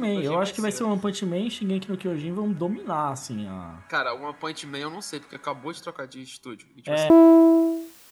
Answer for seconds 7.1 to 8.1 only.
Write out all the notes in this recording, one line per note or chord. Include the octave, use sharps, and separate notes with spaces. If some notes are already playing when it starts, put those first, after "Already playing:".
Already playing: E4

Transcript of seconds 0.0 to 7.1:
Man, eu acho que vai ser One Punch Man e Shingeki no Kyojin vão dominar, assim, a... Cara, One Punch Man eu não sei, porque acabou de trocar de estúdio. E, tipo, É, assim,